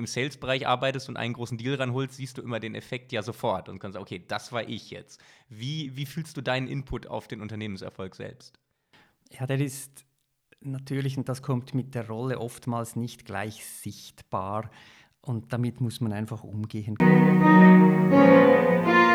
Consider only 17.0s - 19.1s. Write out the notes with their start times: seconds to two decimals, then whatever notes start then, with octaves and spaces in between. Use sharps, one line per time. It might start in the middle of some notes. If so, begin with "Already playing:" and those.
Already playing: D#3 F#3 B3
17.41 D#3 F#3 A#3 D#4
18.12 A#2 F3 G#3 B3 C#4
18.84 A#3 F4